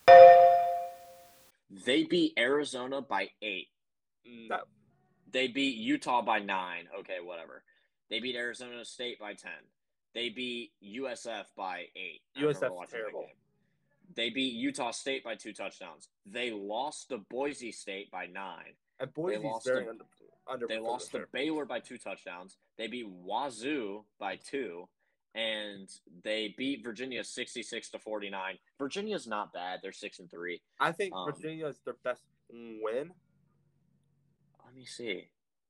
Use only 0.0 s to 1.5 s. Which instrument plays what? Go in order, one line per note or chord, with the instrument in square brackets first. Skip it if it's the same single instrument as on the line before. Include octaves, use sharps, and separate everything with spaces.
[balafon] C5 F5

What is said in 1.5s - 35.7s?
They beat Arizona by eight. No. They beat Utah by nine. Okay, whatever. They beat Arizona State by 10. They beat USF by eight. USF terrible. They beat Utah State by two touchdowns. They lost to Boise State by nine. And Boise's they lost very to, under, under They lost to Baylor by two touchdowns. They beat Wazoo by two, and they beat Virginia sixty six to forty nine. Virginia's not bad. They're six and three. I think um, Virginia is their best win let me see.